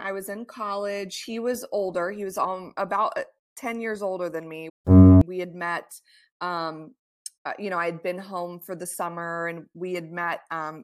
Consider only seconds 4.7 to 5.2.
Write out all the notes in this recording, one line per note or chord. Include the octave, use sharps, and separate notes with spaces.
F#2